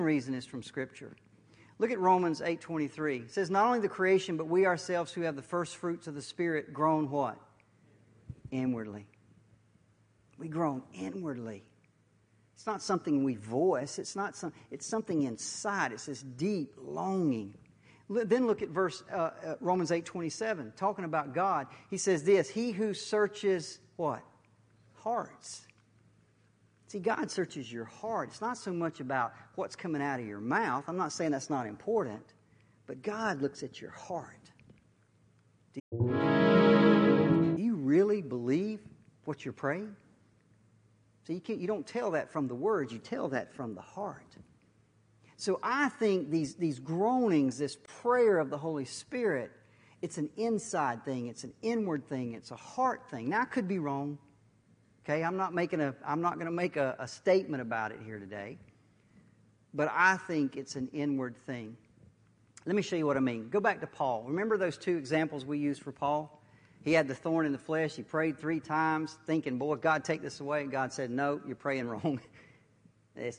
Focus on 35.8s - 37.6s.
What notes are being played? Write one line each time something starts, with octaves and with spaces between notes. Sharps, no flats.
A#2
B2
C#3 G#3 C#4 E4 A#4
D#3
F#3
F#3
D#3
C#3
D#3
E3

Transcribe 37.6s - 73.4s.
you really believe what you're praying? So you, can't, you don't tell that from the words, you tell that from the heart. So I think these, these groanings, this prayer of the Holy Spirit, it's an inside thing, it's an inward thing, it's a heart thing. Now I could be wrong. Okay, I'm not making a I'm not going to make a, a statement about it here today. But I think it's an inward thing. Let me show you what I mean. Go back to Paul. Remember those two examples we used for Paul? He had the thorn in the flesh. He prayed three times, thinking, Boy, God, take this away. And God said, No, you're praying wrong. it's